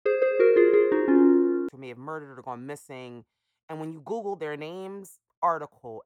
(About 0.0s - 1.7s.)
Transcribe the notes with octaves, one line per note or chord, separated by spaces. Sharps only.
G#4 C5
G#4 C5
F#4 A#4
F4 G#4
F4 G#4
D#4 F#4
C#4 F4